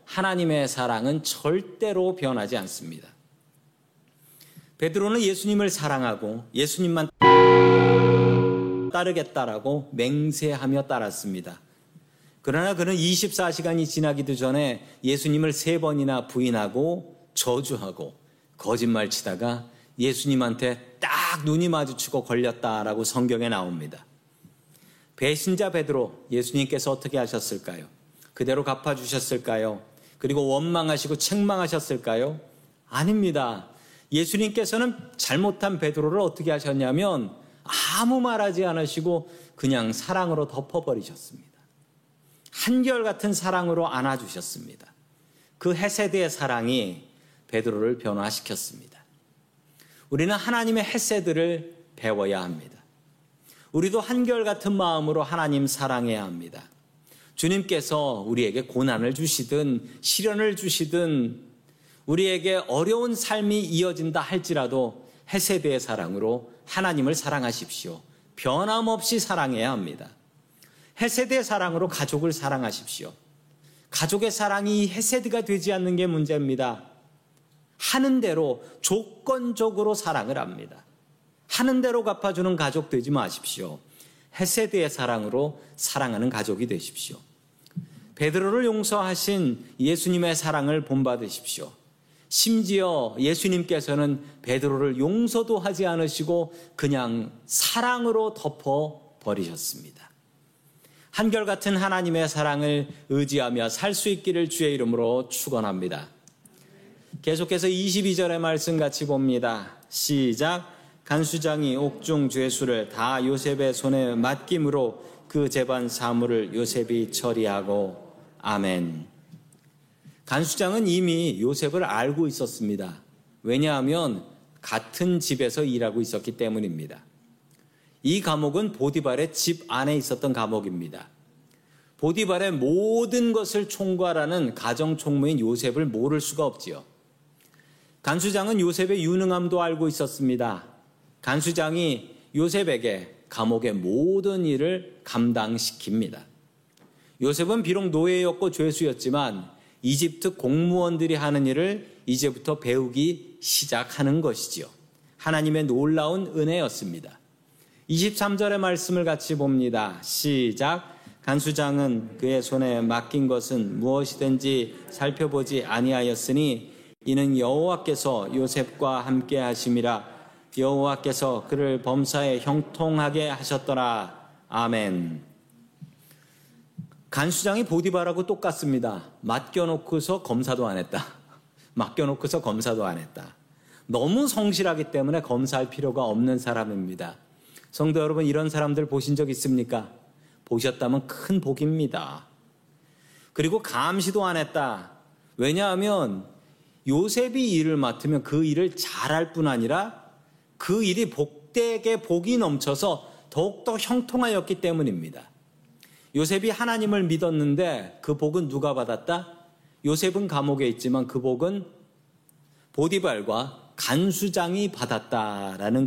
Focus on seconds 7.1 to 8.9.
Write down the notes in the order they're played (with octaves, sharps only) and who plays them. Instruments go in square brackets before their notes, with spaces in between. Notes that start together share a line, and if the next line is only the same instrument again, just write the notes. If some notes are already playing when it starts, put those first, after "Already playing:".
[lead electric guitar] B1 G5 [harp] C#4 F#4 [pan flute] A#4 [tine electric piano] B5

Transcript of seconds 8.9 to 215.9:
따르겠다라고 맹세하며 따랐습니다. 그러나 그는 24시간이 지나기도 전에 예수님을 세 번이나 부인하고 저주하고 거짓말 치다가 예수님한테 딱 눈이 마주치고 걸렸다라고 성경에 나옵니다. 배신자 베드로 예수님께서 어떻게 하셨을까요? 그대로 갚아 주셨을까요? 그리고 원망하시고 책망하셨을까요? 아닙니다. 예수님께서는 잘못한 베드로를 어떻게 하셨냐면 아무 말하지 않으시고 그냥 사랑으로 덮어버리셨습니다. 한결같은 사랑으로 안아주셨습니다. 그 헤세드의 사랑이 베드로를 변화시켰습니다. 우리는 하나님의 헤세드를 배워야 합니다. 우리도 한결같은 마음으로 하나님 사랑해야 합니다. 주님께서 우리에게 고난을 주시든 시련을 주시든 우리에게 어려운 삶이 이어진다 할지라도 헤세드의 사랑으로 하나님을 사랑하십시오. 변함없이 사랑해야 합니다. 헤세드의 사랑으로 가족을 사랑하십시오. 가족의 사랑이 헤세드가 되지 않는 게 문제입니다. 하는 대로 조건적으로 사랑을 합니다. 하는 대로 갚아주는 가족 되지 마십시오. 헤세드의 사랑으로 사랑하는 가족이 되십시오. 베드로를 용서하신 예수님의 사랑을 본받으십시오. 심지어 예수님께서는 베드로를 용서도 하지 않으시고 그냥 사랑으로 덮어 버리셨습니다. 한결같은 하나님의 사랑을 의지하며 살수 있기를 주의 이름으로 축원합니다. 계속해서 22절의 말씀 같이 봅니다. 시작. 간수장이 옥중 죄수를 다 요셉의 손에 맡김으로 그 재반 사물을 요셉이 처리하고 아멘. 간수장은 이미 요셉을 알고 있었습니다. 왜냐하면 같은 집에서 일하고 있었기 때문입니다. 이 감옥은 보디발의 집 안에 있었던 감옥입니다. 보디발의 모든 것을 총괄하는 가정 총무인 요셉을 모를 수가 없지요. 간수장은 요셉의 유능함도 알고 있었습니다. 간수장이 요셉에게 감옥의 모든 일을 감당시킵니다. 요셉은 비록 노예였고 죄수였지만 이집트 공무원들이 하는 일을 이제부터 배우기 시작하는 것이지요. 하나님의 놀라운 은혜였습니다. 23절의 말씀을 같이 봅니다. 시작. 간수장은 그의 손에 맡긴 것은 무엇이든지 살펴보지 아니하였으니 이는 여호와께서 요셉과 함께 하심이라 여호와께서 그를 범사에 형통하게 하셨더라. 아멘. 간수장이 보디바라고 똑같습니다. 맡겨놓고서 검사도 안 했다. 맡겨놓고서 검사도 안 했다. 너무 성실하기 때문에 검사할 필요가 없는 사람입니다. 성도 여러분, 이런 사람들 보신 적 있습니까? 보셨다면 큰 복입니다. 그리고 감시도 안 했다. 왜냐하면 요셉이 일을 맡으면 그 일을 잘할 뿐 아니라 그 일이 복되게 복이 넘쳐서 더욱더 형통하였기 때문입니다. 요셉이 하나님을 믿었는데 그 복은 누가 받았다? 요셉은 감옥에 있지만 그 복은 보디발과 간수장이 받았다라는